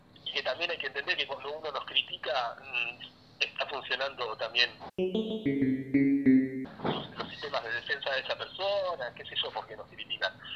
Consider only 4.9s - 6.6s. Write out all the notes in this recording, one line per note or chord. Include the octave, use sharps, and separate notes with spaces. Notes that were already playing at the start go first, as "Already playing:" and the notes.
F#3
A3
A3
C#3
C3
C#3
C3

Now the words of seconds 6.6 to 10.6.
los, sistemas de defensa de esa persona, qué sé yo, porque nos critican.